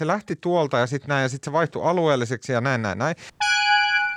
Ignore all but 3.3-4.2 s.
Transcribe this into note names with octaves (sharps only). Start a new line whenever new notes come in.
G#5 F#6 D7